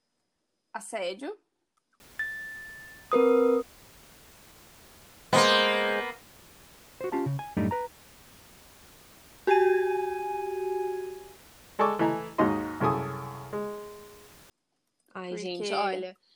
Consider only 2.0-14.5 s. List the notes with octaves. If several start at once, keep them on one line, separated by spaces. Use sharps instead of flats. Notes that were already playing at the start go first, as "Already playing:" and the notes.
A6
C4 A#4 B4 D#6
G#3 A#3 B3 C5
F#4 C5
C#4 F4 G4 A5
C#3
G#5
F#2 A2 G3 A3 D4 D#4
B4 A#5
F#4 G4 G#5 G#6 D#7
G#3 A4 D5 G#5 C#6 D6
E3 A3 D#5 G#5 A#5
D#2 G#2 D#4 F#4 D#5 C6
C2 F#2 C#3 A4 G#5 D#6
G#3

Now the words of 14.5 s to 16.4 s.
Ai, Porque- gente, olha,